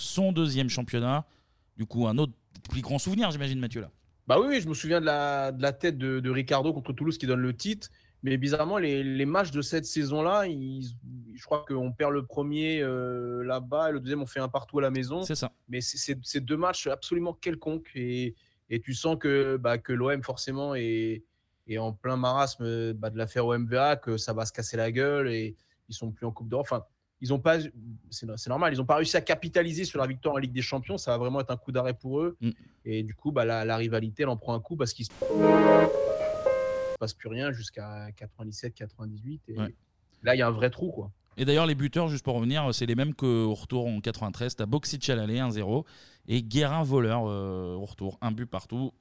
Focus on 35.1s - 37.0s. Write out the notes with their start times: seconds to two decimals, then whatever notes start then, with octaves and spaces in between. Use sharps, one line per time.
35.22 C5
35.30 E3 G#3 D#4 A4
35.38 G#4
35.43 A4
35.55 A4
35.63 C#5
35.68 C5
35.82 C#5
35.95 C#5
36.08 D#5
36.20 D#5
36.34 D#5
36.46 C5